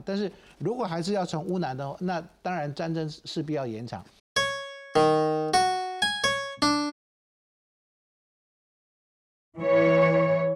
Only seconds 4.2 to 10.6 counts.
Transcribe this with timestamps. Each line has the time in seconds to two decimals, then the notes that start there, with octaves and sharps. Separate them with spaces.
4.36 C#5
4.96 D#3
5.54 F#4
6.02 G#5
6.24 C#5
6.62 D4
9.58 E3 C#5